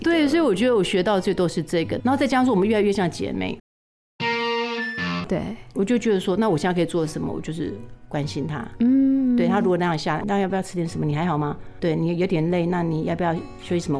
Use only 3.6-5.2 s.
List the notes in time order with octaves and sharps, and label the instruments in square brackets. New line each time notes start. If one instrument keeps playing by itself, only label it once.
[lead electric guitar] A#3 [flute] A#5
[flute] A6
[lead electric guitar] F2